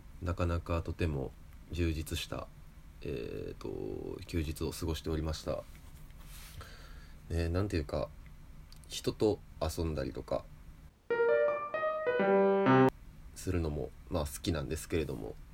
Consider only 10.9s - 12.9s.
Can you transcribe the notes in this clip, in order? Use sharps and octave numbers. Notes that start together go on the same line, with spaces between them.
A#4
D5
D6
D#5
B4
G3
C3